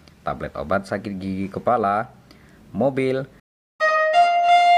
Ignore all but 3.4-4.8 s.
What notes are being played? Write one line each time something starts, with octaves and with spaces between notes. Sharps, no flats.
D#5
F5
F5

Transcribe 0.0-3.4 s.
tablet obat sakit gigi kepala, mobil,